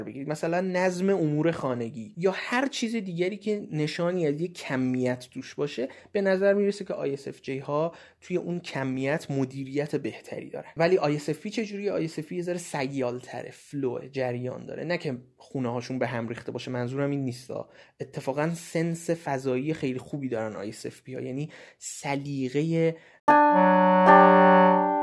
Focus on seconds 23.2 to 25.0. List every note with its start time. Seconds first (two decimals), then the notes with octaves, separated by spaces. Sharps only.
23.28 D4 G#5
23.52 F#3
24.06 D4 G4 G5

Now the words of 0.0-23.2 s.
بگیرید. مثلا نظم امور خانگی یا هر چیز دیگری که نشانی از یه کمیت توش باشه به نظر می‌رسه که ISFJ ها توی اون کمیت مدیریت بهتری داره ولی ISFP چجوری ISFP یه ذره سیال تره flow جریان داره. نه که خونه هاشون به هم ریخته باشه منظورم این نیستا اتفاقا سنس فضایی خیلی خوبی دارن ISFP ها. یعنی سلیقه